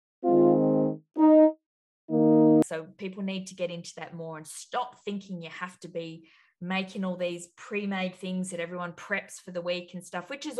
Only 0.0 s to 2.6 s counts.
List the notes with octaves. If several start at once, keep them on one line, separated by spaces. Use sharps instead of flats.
D#3 G#3 C4 F4
D#4
D#3 A#3 D#4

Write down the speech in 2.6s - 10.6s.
So people need to get into that more and stop thinking you have to be making all these pre-made things that everyone preps for the week and stuff which is